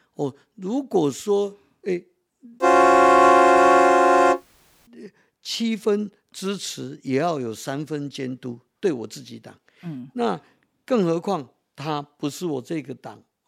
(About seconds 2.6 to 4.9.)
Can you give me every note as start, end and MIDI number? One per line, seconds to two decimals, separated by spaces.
2.61 4.32 61
2.61 4.32 65
2.61 4.32 66
2.61 4.32 72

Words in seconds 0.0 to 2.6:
哦，如果说诶